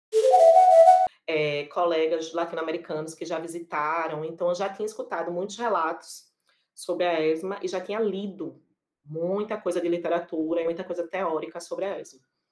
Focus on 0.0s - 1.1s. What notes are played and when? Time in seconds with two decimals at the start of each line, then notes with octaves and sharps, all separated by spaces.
0.13 A4
0.23 C5
0.32 F#5
0.39 E5
0.54 F#5
0.70 E5
0.86 F#5